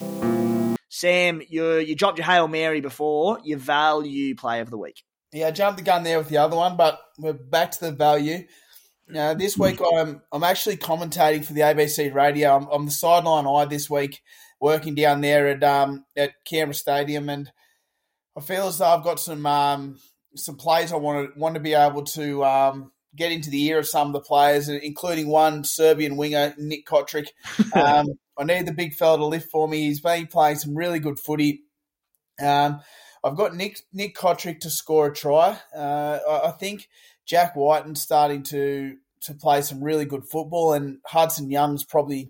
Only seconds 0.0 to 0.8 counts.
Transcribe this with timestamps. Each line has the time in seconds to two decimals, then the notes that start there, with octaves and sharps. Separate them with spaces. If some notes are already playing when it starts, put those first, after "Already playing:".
Already playing: C3 E3 G3
0.22 A#2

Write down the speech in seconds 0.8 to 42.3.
Sam, you you dropped your Hail Mary before, your value play of the week. Yeah, I jumped the gun there with the other one, but we're back to the value. Now, this week I'm I'm actually commentating for the ABC radio. I'm, I'm the sideline eye this week, working down there at um, at Canberra Stadium, and I feel as though I've got some um, some plays I want to want to be able to um, get into the ear of some of the players, including one Serbian winger, Nick Cotric. Um, I need the big fella to lift for me. He's been playing some really good footy. Um, I've got Nick Nick Cotric to score a try. Uh, I, think Jack Wighton's starting to to play some really good football, and Hudson Young's probably in